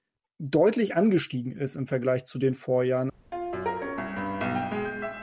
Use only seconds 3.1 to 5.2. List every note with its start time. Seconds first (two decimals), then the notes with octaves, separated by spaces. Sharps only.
3.32 F4
3.53 F#2
3.66 A#4
3.82 C#4
3.98 C2
4.16 G2
4.41 B1
4.55 G5
4.71 G#3
4.85 G6
5.02 E5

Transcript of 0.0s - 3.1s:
deutlich angestiegen ist im Vergleich zu den Vorjahren.